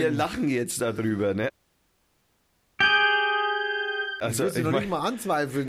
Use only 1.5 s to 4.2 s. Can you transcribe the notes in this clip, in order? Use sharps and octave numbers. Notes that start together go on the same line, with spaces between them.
G4 G#4 G6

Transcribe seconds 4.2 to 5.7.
Also, Ich will sie noch ich nicht mein- mal anzweifeln.